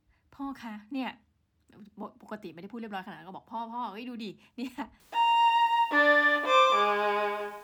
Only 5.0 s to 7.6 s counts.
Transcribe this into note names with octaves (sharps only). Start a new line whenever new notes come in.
A#5
D4 D5
C5 D6
G#3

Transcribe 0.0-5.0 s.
พ่อคะเนี่ยปกติไม่ได้พูดเรียบร้อยขนาดก็บอกพ่อพ่อเฮ้ยดูดิเนี่ย